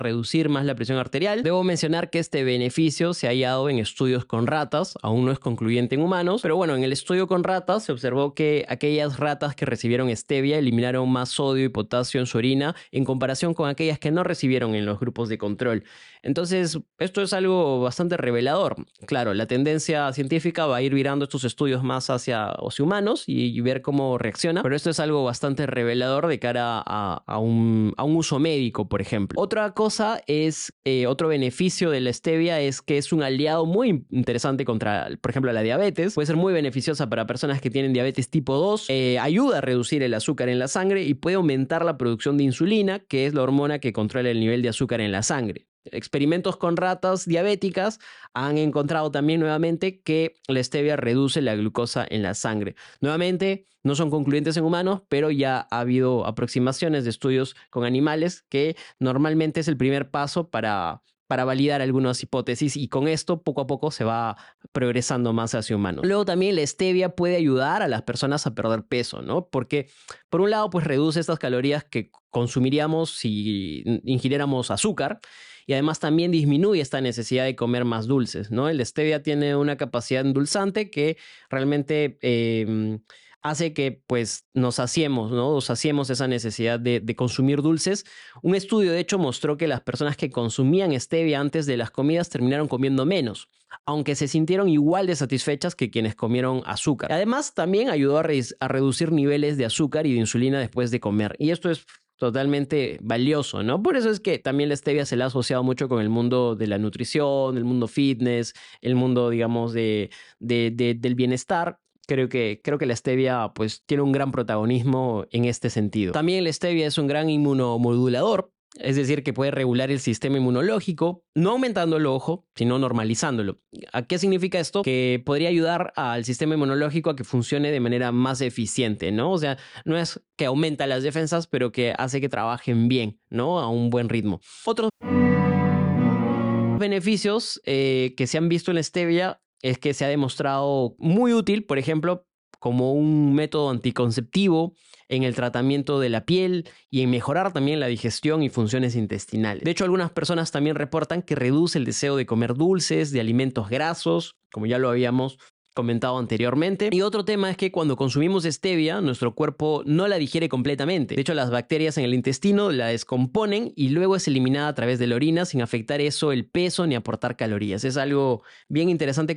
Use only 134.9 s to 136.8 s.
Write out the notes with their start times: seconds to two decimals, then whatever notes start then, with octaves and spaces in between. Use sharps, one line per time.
135.03 F#2 D3 G3 B3
135.95 A#2 F#3 A#3 B3
136.26 C#4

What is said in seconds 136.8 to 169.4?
beneficios eh, que se han visto en la stevia es que se ha demostrado muy útil, por ejemplo, como un método anticonceptivo en el tratamiento de la piel y en mejorar también la digestión y funciones intestinales. De hecho, algunas personas también reportan que reduce el deseo de comer dulces, de alimentos grasos, como ya lo habíamos comentado anteriormente. Y otro tema es que cuando consumimos stevia, nuestro cuerpo no la digiere completamente. De hecho, las bacterias en el intestino la descomponen y luego es eliminada a través de la orina sin afectar eso el peso ni aportar calorías. Es algo bien interesante